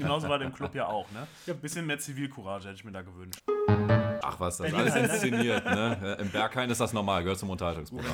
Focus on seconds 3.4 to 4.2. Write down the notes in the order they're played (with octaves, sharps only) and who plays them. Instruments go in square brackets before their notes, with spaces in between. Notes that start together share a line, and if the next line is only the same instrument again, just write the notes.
[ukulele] G#4
[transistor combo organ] G#2 [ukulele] G#5
[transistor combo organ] A2 [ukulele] D5